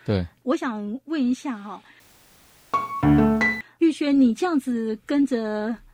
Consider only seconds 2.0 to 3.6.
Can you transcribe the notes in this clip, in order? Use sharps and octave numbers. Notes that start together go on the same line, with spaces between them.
C#6
D2
A3
B6